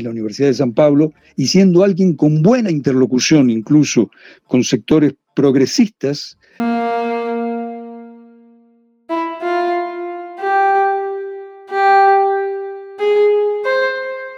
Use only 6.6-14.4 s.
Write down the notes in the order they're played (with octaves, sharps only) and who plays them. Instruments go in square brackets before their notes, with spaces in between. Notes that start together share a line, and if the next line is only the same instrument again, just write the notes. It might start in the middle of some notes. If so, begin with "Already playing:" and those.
Already playing: [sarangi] A#3
E4
F4
G4
G4
G#4
C5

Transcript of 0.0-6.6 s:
la Universidad de San Pablo, y siendo alguien con buena interlocución incluso con sectores progresistas